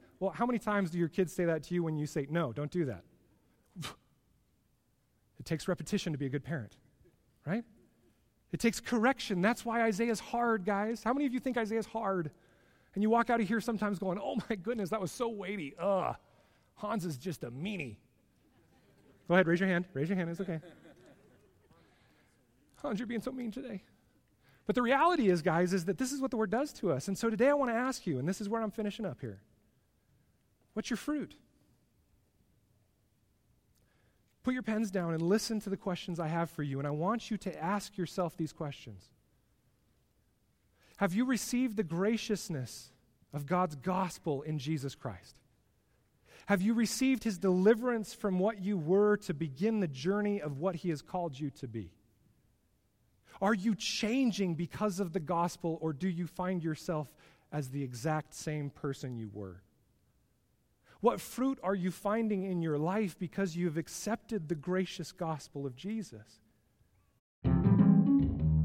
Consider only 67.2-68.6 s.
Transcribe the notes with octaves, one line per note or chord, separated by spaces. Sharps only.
C#2 C3 F3
A2 C3 F3 G3
E3 G3 G#3 C4
C#4
G1 D2
D#2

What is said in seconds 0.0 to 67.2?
Well, how many times do your kids say that to you when you say, no, don't do that? It takes repetition to be a good parent, right? It takes correction. That's why Isaiah's hard, guys. How many of you think Isaiah's hard? And you walk out of here sometimes going, oh my goodness, that was so weighty. Ugh. Hans is just a meanie. Go ahead, raise your hand. Raise your hand, it's okay. Hans, you're being so mean today. But the reality is, guys, is that this is what the word does to us. And so today I want to ask you, and this is where I'm finishing up here. What's your fruit? Put your pens down and listen to the questions I have for you, and I want you to ask yourself these questions. Have you received the graciousness of God's gospel in Jesus Christ? Have you received his deliverance from what you were to begin the journey of what he has called you to be? Are you changing because of the gospel, or do you find yourself as the exact same person you were? What fruit are you finding in your life because you've accepted the gracious gospel of Jesus?